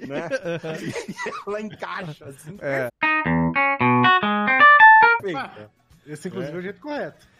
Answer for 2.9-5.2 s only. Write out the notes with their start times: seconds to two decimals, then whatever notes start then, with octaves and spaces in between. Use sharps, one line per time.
3.03 D#4
3.26 E2
3.56 C#4
3.81 B2
4.04 F#4
4.23 G#3
4.47 C4
4.60 D5
4.80 A5
5.03 A#4